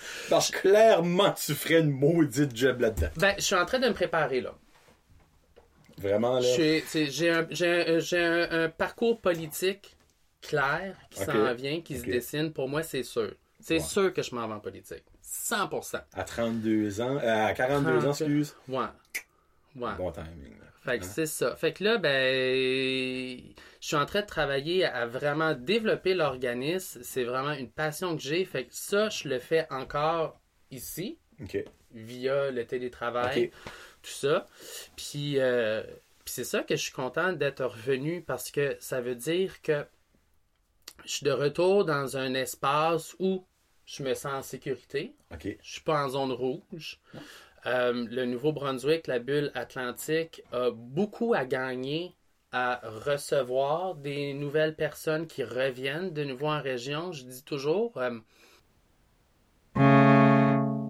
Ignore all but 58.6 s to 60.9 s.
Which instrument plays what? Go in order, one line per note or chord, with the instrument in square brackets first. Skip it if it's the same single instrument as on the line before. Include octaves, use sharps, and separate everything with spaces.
[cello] C#3 A3